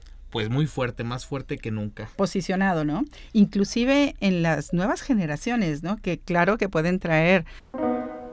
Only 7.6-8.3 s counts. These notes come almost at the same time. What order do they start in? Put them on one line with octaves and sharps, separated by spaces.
C4 D#4 B3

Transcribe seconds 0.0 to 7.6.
pues muy fuerte, más fuerte que nunca. Posicionado, ¿no? Inclusive en las nuevas generaciones, ¿no? Que claro que pueden traer